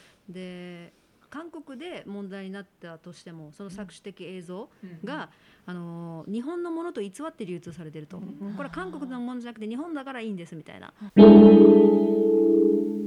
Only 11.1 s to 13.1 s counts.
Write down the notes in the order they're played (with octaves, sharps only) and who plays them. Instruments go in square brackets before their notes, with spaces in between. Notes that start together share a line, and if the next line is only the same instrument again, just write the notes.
[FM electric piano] G3 G#3 D4 E4 G#4 A4